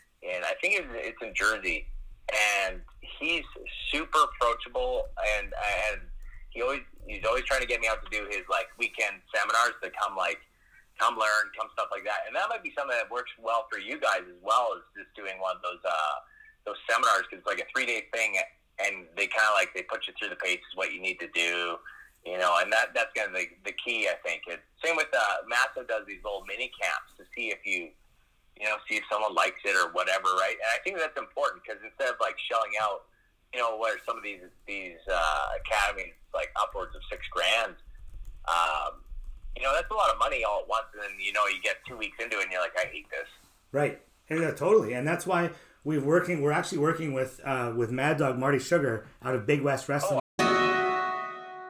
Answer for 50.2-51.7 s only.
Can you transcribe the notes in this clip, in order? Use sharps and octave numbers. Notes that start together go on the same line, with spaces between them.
F#4 D#5 E5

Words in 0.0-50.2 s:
and I think it's, it's in Jersey. And he's super approachable, and and he always he's always trying to get me out to do his like weekend seminars to come like come learn, come stuff like that. And that might be something that works well for you guys as well as just doing one of those uh, those seminars because it's like a three day thing, and they kind of like they put you through the paces what you need to do you know, and that that's kind of the, the key, I think. It, same with uh, Masso does these little mini camps to see if you, you know, see if someone likes it or whatever, right? And I think that's important because instead of like shelling out, you know, where some of these these uh, academies like upwards of six grand, um, you know, that's a lot of money all at once, and then you know you get two weeks into it and you're like, I hate this. Right, yeah, totally, and that's why we're working. We're actually working with uh, with Mad Dog Marty Sugar out of Big West Wrestling